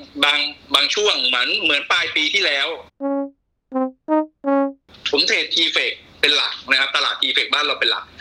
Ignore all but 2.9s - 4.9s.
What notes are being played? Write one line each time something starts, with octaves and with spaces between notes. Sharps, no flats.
C#4
C4
D#4
C#4